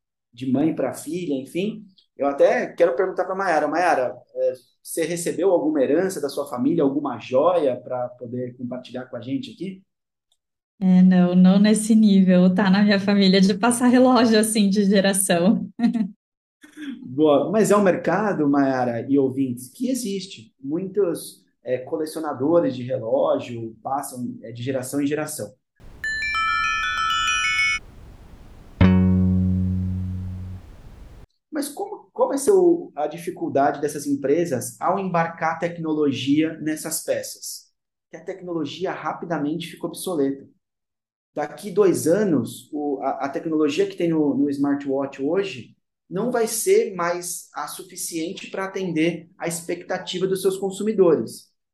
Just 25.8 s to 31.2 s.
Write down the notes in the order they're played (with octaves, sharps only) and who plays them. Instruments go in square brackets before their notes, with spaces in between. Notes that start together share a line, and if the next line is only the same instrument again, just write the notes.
[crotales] A6
D7
E6
F6
D#7
F#6
E6
F#7
D#7
C#7
C#7
[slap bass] F#2 F#3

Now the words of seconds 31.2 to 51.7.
Mas como, qual vai ser o, a dificuldade dessas empresas ao embarcar tecnologia nessas peças? Que a tecnologia rapidamente fica obsoleta. Daqui dois anos, o, a, a, tecnologia que tem no, no smartwatch hoje não vai ser mais a suficiente para atender a expectativa dos seus consumidores.